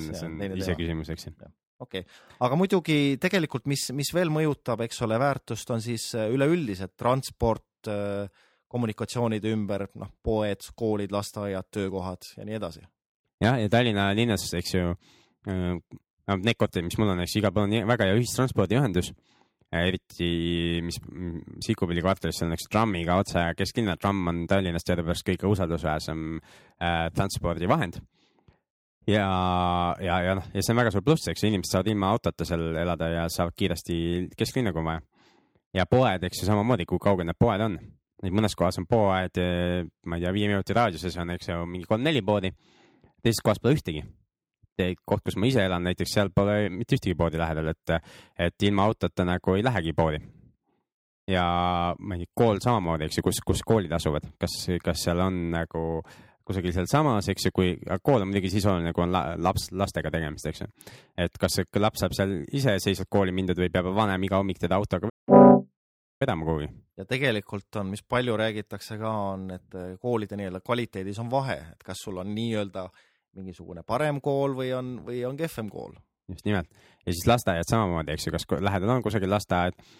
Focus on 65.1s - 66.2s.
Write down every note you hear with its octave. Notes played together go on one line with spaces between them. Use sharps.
C#3 G3 B3